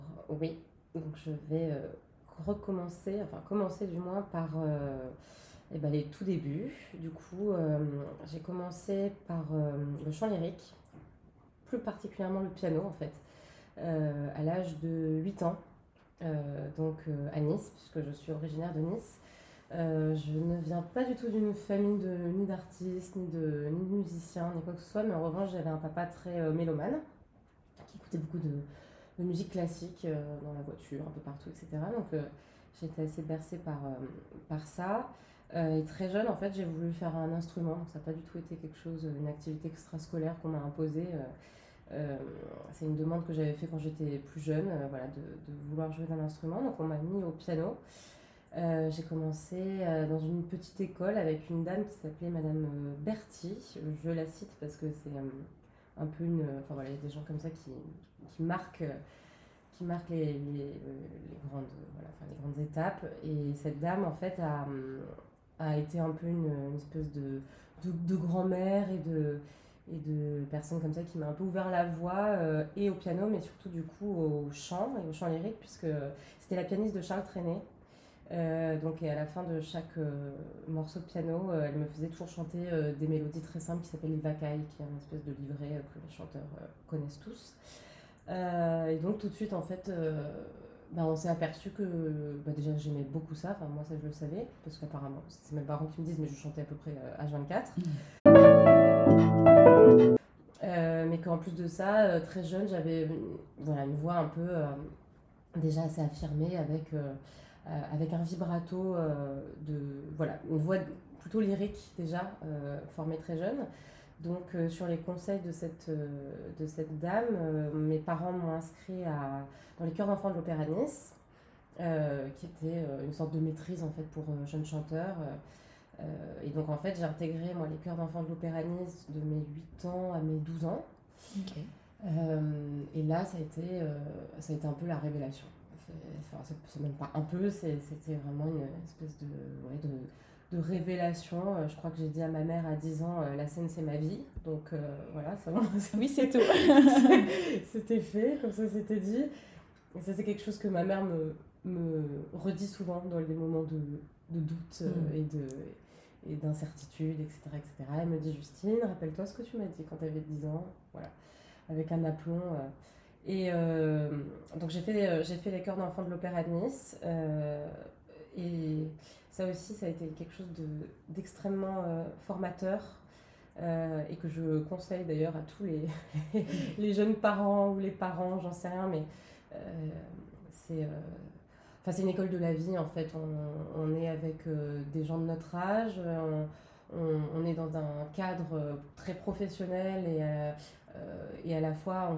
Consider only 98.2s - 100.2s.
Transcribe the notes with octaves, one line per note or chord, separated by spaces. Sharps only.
A2 E3 D5
C#5
D5
E5
A2 E3
E5
D5
B4
A4
B2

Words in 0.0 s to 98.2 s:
oui, donc je vais euh, recommencer, enfin commencer du moins par euh, eh ben, les tout débuts. Du coup, euh, j'ai commencé par le chant lyrique, plus particulièrement le piano en fait, à l'âge de 8 ans. Euh, donc euh, à Nice, puisque je suis originaire de Nice. Euh, je ne viens pas du tout d'une famille de, ni d'artistes, ni de, ni de musiciens, ni quoi que ce soit, mais en revanche, j'avais un papa très mélomane, qui écoutait beaucoup de, musique classique dans la voiture, un peu partout, etc. Donc j'étais assez bercée par, par ça. et très jeune, en fait, j'ai voulu faire un instrument, donc ça n'a pas du tout été quelque chose, une activité extrascolaire qu'on m'a imposée. C'est une demande que j'avais fait quand j'étais plus jeune, euh, voilà, de, vouloir jouer d'un instrument. Donc on m'a mis au piano. Euh, j'ai commencé dans une petite école avec une dame qui s'appelait Madame Berti. Je la cite parce que c'est un peu une. Enfin voilà, il y a des gens comme ça qui, qui marquent, qui marquent les, les, grandes, voilà, enfin, les grandes étapes. Et cette dame, en fait, a, a été un peu une, une espèce de, de, de grand-mère et de et de personnes comme ça qui m'ont un peu ouvert la voie euh, et au piano mais surtout du coup au chant et au chant lyrique puisque c'était la pianiste de Charles Trenet. Euh, donc et à la fin de chaque euh, morceau de piano elle me faisait toujours chanter des mélodies très simples qui s'appellent les vacailles qui est une espèce de livret que les chanteurs connaissent tous. Et donc tout de suite en fait bah, on s'est aperçu que bah, déjà j'aimais beaucoup ça, enfin moi ça je le savais, parce qu'apparemment c'est mes parents qui me disent mais je chantais à peu près à 24